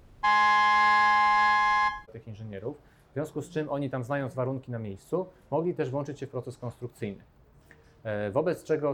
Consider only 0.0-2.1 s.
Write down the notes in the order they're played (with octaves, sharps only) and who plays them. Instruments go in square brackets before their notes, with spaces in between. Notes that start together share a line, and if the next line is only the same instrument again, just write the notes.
[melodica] G#5 C6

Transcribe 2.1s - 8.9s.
tych inżynierów. W związku z czym oni tam znając warunki na miejscu, mogli też włączyć się w proces konstrukcyjny. E, wobec czego